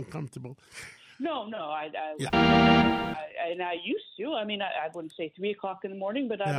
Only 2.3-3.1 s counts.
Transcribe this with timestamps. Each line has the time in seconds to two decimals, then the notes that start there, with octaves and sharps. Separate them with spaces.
2.33 E2 G3 A#3 F5